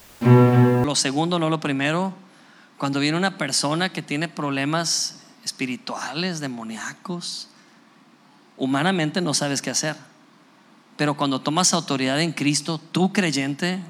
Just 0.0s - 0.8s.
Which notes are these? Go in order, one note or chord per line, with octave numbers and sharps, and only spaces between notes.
B2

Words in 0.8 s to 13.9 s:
lo segundo, no lo primero. Cuando viene una persona que tiene problemas espirituales, demoníacos, humanamente no sabes qué hacer. Pero cuando tomas autoridad en Cristo, tú creyente,